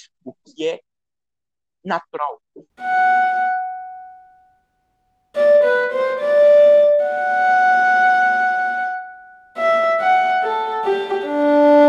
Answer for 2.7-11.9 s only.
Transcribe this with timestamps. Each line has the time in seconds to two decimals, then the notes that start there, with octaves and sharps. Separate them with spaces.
2.82 F#5
5.36 D5
5.64 B4
5.93 C5
6.20 D5
7.05 F#5
9.58 E5
10.00 F#5
10.42 A4
10.85 G4
11.27 D4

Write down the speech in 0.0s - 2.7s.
o que é natural.